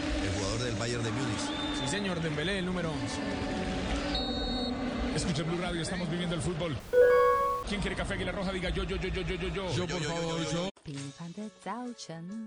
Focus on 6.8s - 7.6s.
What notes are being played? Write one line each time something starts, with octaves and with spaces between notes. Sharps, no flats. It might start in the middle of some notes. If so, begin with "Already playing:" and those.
B4
C#5
C#6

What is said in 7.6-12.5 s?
¿Quién quiere café Aguilar Roja? Diga yo, yo, yo, yo, yo, yo, yo. Yo, por favor, yo. 平凡的早晨，